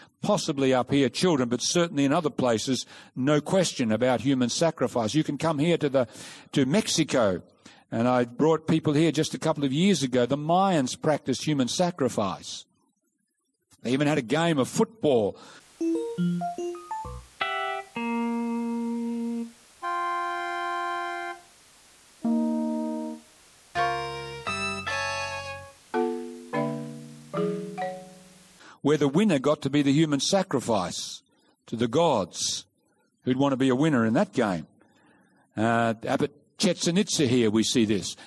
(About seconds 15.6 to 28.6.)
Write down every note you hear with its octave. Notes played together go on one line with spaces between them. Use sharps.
E4
A#4
F3
F5
F4
D#6
A5
B1
G4 E5 F#5
A#3
F4 G5 C6
A#3 D#4
C#2 F4 A#4 C5 C#6
F#1 G3 E5 D#6 E6
C#5 E5 G#5 A5
B3 F4 A4 F#5
D3 A#3 D4 D5 E5
E3 F#3 E4 G#4
C#5 F#5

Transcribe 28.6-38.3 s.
where the winner got to be the human sacrifice to the gods who'd want to be a winner in that game. Uh, Abbot Chichen Itza here we see this.